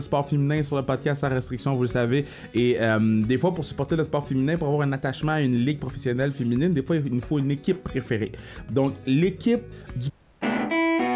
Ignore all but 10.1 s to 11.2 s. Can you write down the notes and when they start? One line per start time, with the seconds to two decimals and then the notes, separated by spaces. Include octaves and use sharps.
10.42 C#2 B2 A3 D4
10.71 E4
10.99 B2 F#4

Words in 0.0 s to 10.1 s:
sport féminin sur le podcast sans restriction, vous le savez. Et euh, des fois, pour supporter le sport féminin, pour avoir un attachement à une ligue professionnelle féminine, des fois, il nous faut une équipe préférée. Donc, l'équipe du